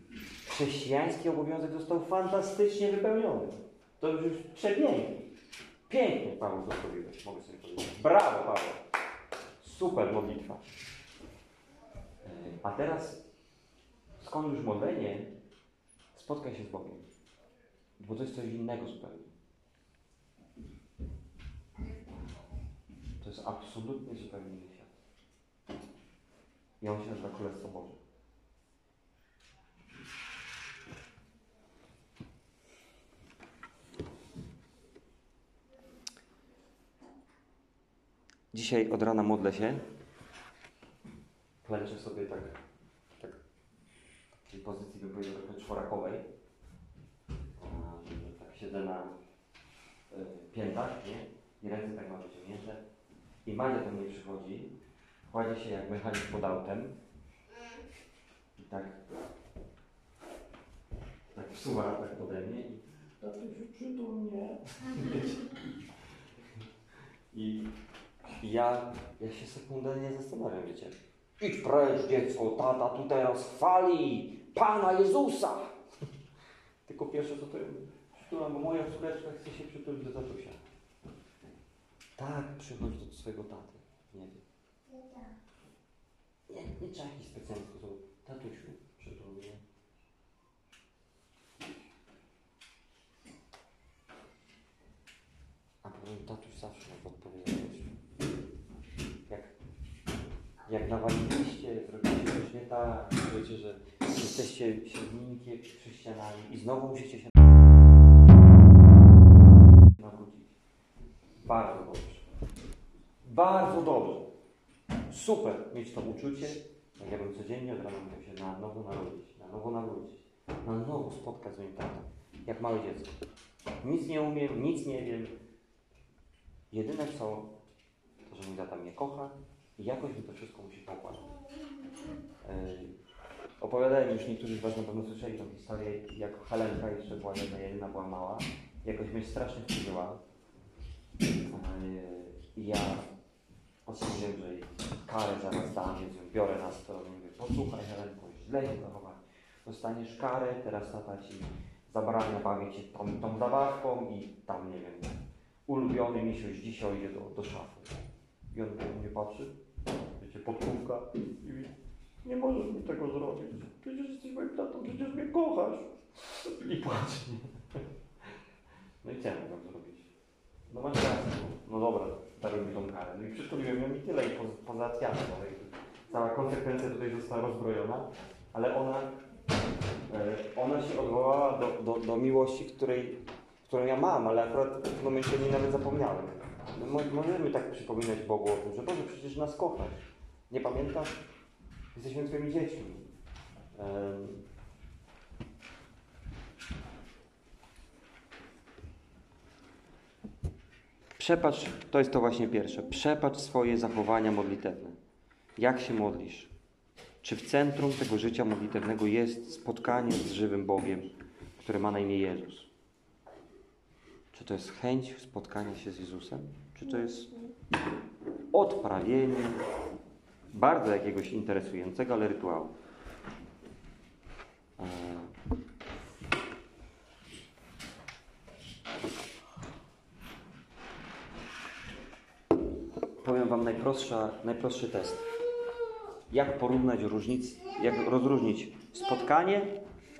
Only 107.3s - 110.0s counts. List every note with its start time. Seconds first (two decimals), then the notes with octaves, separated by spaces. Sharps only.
107.37 D2
108.28 E2 G#2 F#3